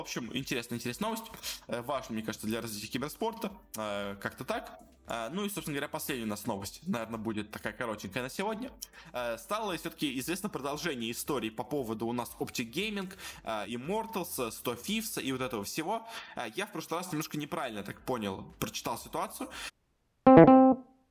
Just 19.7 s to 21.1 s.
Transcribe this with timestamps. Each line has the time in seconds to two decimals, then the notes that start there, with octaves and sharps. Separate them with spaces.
20.27 C4
20.37 E3
20.47 C4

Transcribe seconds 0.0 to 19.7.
В общем, интересная, интересная новость. Важно, мне кажется, для развития киберспорта. Как-то так. А, ну и, собственно говоря, последняя у нас новость, наверное, будет такая коротенькая на сегодня. А, стало все-таки известно продолжение истории по поводу у нас Optic Gaming, а, Immortals, 100 Thieves и вот этого всего. Я в прошлый раз немножко неправильно так понял, прочитал ситуацию,